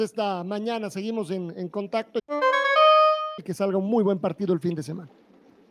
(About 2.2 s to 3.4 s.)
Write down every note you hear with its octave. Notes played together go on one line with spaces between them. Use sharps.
D4
C5
C#5
C#5
D#5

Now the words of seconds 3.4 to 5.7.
y que salga un muy buen partido el fin de semana.